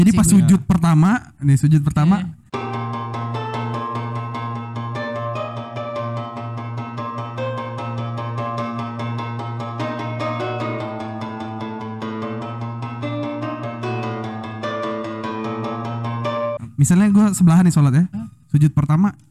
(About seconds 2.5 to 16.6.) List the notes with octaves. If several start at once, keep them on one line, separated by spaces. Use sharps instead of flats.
A#2 G4
A#2
A#2
A#2
A#2 A4
A#2
A#2
A#2
A#2
A#2
A#2
A#2
A#2 D5
A#2
A#2 D#5
A#2
A#2 D5
A#2
A#2
A#2
A#2
A#2
A#2
A#2
A#2 C5
A#2
A#2
A#2
A#2
A#2
A#2
A#2
A#2
A#2
A#2
A#2
A#2 D#4
A#2 D#4
A#2 D#4
A#2 F#4
A2 D#4
A2
A2
A2
A2
A2
A2
A2
A#2
A#2
A#2
A#2
A#2 D4
A#2
A#2 D#4
A#2
A2 F#4
A2
A2
A2
A2 D5
A2
A2
A2
A#2
A#2
A#2
A#2
A#2 D5